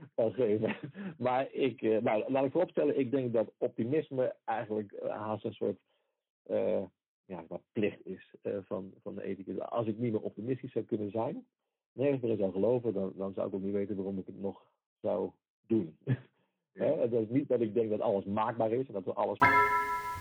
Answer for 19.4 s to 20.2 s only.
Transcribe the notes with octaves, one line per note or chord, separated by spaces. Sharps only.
B5 E6 G#6 A6 C7